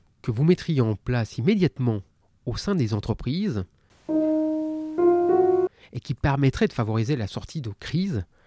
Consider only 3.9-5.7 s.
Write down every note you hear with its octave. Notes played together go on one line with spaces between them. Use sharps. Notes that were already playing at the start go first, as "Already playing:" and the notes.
D#4
F4
F#4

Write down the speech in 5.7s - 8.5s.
et qui permettrait de favoriser la sortie de crise,